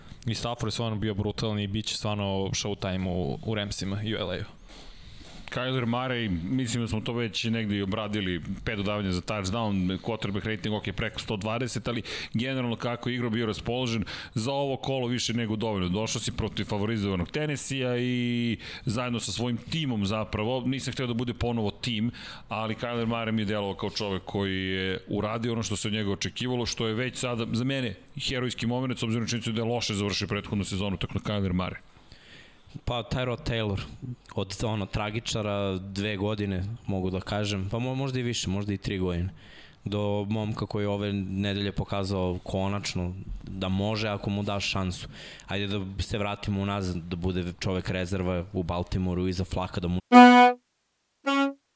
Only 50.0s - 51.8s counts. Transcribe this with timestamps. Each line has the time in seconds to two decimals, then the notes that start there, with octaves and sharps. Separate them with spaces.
50.13 B3
51.26 C#4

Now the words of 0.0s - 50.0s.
I Stafford je stvarno bio brutalni i bit će stvarno show time u, u Ramsima i u LA-u. Kyler Murray, mislim da smo to već negde i obradili, pet dodavanja za touchdown, quarterback rating ok preko 120, ali generalno kako je igrao bio raspoložen za ovo kolo više nego dovoljno. Došao si protiv favorizovanog Tenesija i zajedno sa svojim timom zapravo, nisam hteo da bude ponovo tim, ali Kyler Murray mi je delovao kao čovek koji je uradio ono što se od njega očekivalo, što je već sada za mene herojski moment, s obzirom na činjenicu da je loše završio prethodnu sezonu, tako na Kyler Murray. Pa Tyrod Taylor, od ono tragičara dve godine, mogu da kažem, pa možda i više, možda i tri godine do momka koji je ove nedelje pokazao konačno da može ako mu daš šansu. Ajde da se vratimo unazad, da bude čovek rezerva u Baltimoru iza Flaka, da mu